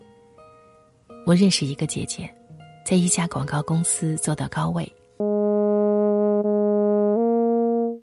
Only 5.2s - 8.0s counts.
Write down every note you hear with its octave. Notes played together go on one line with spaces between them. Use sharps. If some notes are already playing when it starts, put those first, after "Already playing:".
Already playing: G#3
G#3
A#3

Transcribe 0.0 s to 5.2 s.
我认识一个姐姐，在一家广告公司做到高位，